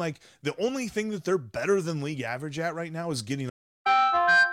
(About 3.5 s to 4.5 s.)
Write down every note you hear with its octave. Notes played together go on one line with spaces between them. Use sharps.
G5 E6
F4
G6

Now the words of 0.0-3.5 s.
Like, the only thing that they're better than league average at right now is getting